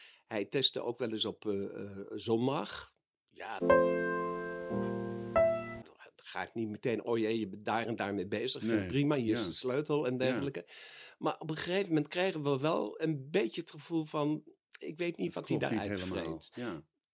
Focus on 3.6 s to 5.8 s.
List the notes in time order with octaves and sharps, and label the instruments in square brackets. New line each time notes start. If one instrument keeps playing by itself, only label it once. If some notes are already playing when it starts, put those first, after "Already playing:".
Already playing: [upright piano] F3 A3 C4
[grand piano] C5
[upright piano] A#2 G3 A#3
[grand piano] E5